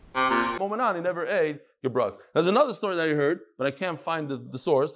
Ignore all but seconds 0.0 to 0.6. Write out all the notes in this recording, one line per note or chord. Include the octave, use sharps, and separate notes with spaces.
C3
A#2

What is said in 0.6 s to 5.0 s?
moment on, he never ate gebrux. There's another story that I heard, but I can't find the, the source.